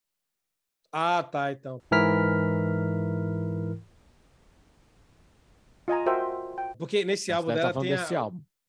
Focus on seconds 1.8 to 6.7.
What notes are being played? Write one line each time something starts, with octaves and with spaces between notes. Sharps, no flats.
G#2 E3 E4 A#4 F6 B6
F4 D#5 G#5 A#5
F#4 A#4 C5 E5 G5
G5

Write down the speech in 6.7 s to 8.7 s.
Porque nesse Mas álbum deve dela tá falando tem desse a, álbum.